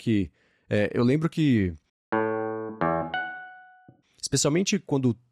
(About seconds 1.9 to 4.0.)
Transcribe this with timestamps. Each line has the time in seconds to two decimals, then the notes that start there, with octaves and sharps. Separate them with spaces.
2.12 A2
2.81 E2
3.14 F#5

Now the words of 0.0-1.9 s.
Que é, eu lembro que,